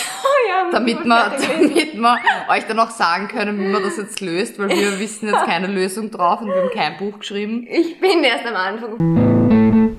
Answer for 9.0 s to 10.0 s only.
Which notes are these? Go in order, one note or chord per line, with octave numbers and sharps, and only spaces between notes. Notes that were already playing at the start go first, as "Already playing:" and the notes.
Already playing: E3
A2 B3
A2 A3
A3